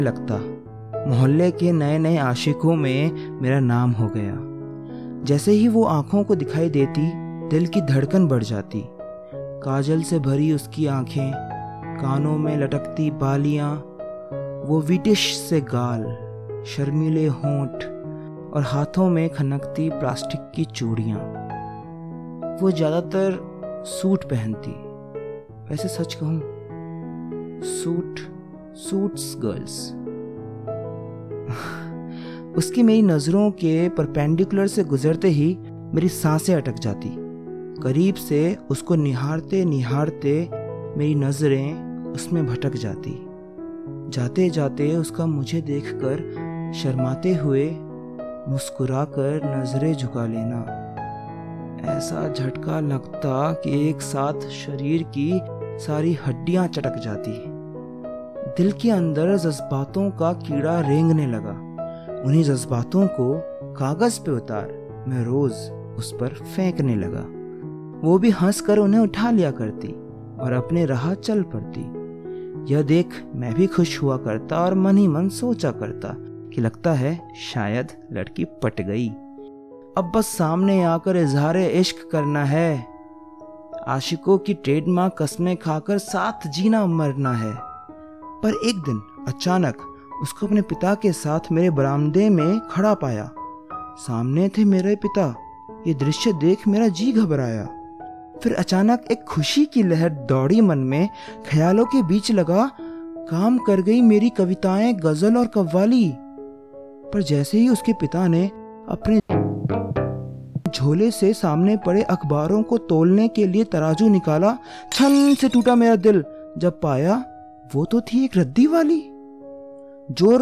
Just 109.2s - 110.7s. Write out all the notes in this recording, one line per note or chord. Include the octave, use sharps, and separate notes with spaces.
G#2 C#3 E3 F#3 G#3
G2 A3 A#3
C2 G2 C3 D5